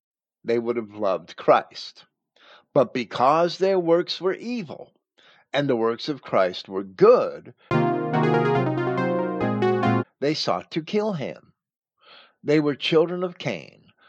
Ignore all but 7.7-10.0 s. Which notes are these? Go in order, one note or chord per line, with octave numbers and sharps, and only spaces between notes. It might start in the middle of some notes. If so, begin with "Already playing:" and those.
C3 D#3 A#3 F4
C3 D#3 A#3 F#4
G#4
A#4
G#4
C3 F#3 C4 F4
D#4
F4
F#4
C3 F#3 C4 C5
A#4
A#2 G#3 C4 G#4
F#4
A#2 G#3 C4 F4